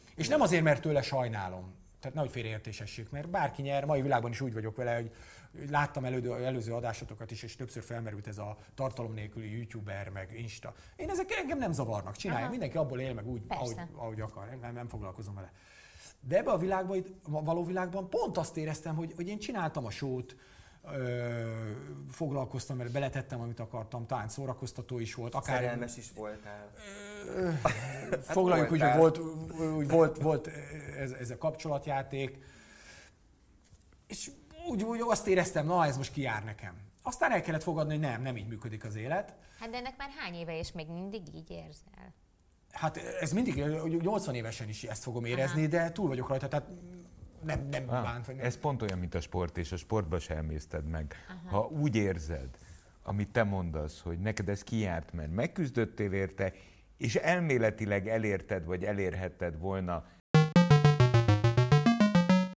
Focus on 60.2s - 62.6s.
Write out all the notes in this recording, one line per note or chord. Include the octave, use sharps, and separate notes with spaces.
D#3
F3
D3
D3
B2
A#2
G#2
A#2
B2
D3
A#3
G#3
F3
F#3